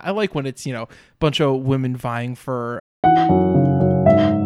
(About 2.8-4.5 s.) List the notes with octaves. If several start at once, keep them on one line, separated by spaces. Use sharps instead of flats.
E3 F#5
F#2
C#3
F#2
G#2 E5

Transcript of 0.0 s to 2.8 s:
I like when it's you know a bunch of women vying for